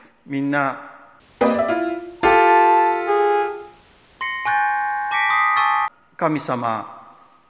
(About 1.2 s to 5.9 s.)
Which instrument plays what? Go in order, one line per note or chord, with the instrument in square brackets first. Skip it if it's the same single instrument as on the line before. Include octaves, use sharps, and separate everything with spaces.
[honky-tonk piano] A#3 C4 G4 B4 D5 D#5
D5 E5
E4 F4
[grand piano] F4 G4 A4 [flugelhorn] A5
[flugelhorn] G#4
[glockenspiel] C6 A#6 C7 C#7
G#5 C#6 F#6 G6 A6
A5 D6 A#6 B6 C#7 D7
C6 D#6 B6 C7
G#5 A5 C#6 E6 A6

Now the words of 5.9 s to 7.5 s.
神様